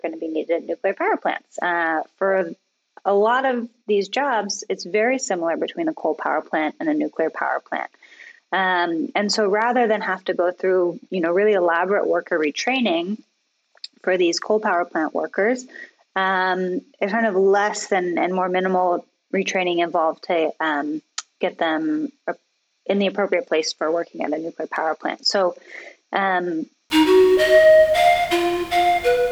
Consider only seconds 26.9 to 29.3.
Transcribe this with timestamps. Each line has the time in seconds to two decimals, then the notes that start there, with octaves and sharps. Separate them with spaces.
26.92 D#4
27.06 F#4
27.38 D#5
27.94 F5
28.31 F4
28.71 F5
29.04 B4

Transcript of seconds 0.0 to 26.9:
going to be needed at nuclear power plants. Uh, for a lot of these jobs, it's very similar between a coal power plant and a nuclear power plant. Um, and so rather than have to go through, you know, really elaborate worker retraining for these coal power plant workers, um, it's kind of less than and more minimal retraining involved to um, get them in the appropriate place for working at a nuclear power plant. So um,